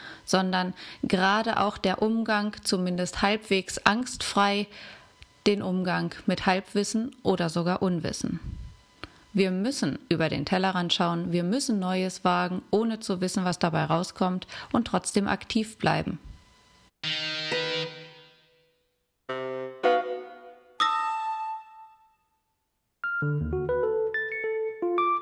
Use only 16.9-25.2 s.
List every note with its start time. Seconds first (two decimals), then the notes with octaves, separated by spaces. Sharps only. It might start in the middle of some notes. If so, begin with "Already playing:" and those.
17.04 D#3
17.52 B4
19.29 C3
19.83 B3 D#4 F#4 B4 F5
20.80 A5 D#6 E6 A#6
23.04 F6
23.22 D3
23.41 D#2
23.53 F#4
23.69 B4
23.83 A4
24.14 A6
24.32 C#7
24.44 A4
24.82 F4
24.98 D6